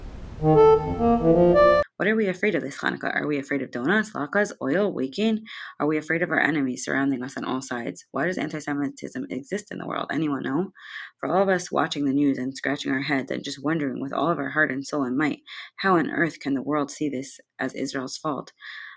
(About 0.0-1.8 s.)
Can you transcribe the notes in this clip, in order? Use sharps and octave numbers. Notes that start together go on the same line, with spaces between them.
D#3
A4
F2
A#3
E3
F3
D5